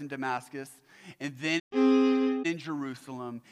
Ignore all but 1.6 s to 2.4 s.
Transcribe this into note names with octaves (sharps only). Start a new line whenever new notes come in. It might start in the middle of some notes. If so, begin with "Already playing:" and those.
C4 G#4